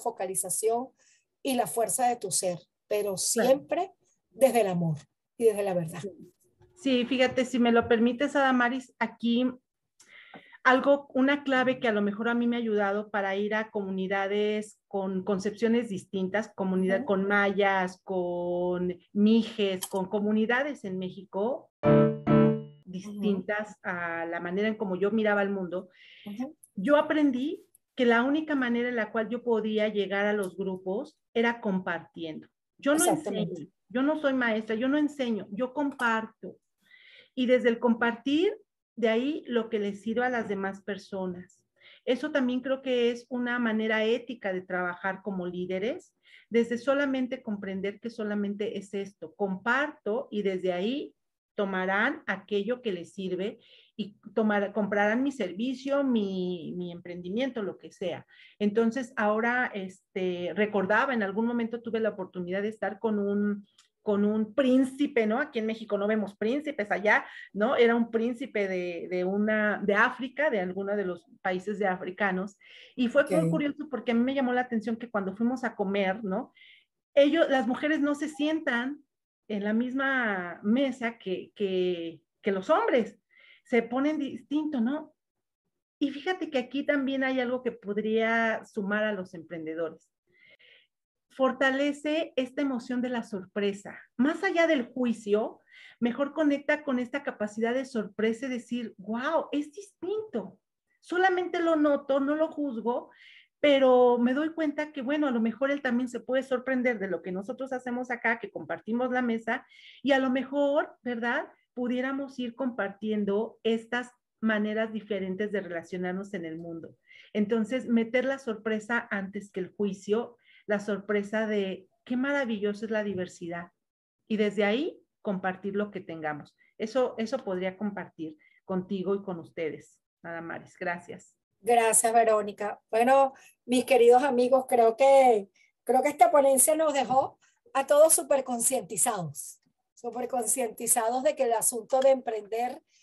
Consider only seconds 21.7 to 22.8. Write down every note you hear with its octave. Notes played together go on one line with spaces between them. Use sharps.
D3 A3 E4 A4 D5
D3 A3 E4 A4 D5